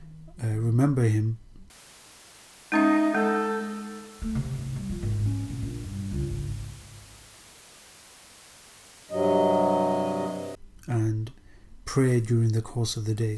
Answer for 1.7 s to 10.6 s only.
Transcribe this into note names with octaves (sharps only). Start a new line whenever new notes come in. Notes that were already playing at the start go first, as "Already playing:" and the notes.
G#3 C#4 D#4 E5
G#3 A4
A3
C3
G#2
G3
F3
G#1
C#4
B2
A#1
G2
C#2
G#1
G2 C3 F#3 D#5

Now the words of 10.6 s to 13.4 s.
and pray during the course of the day.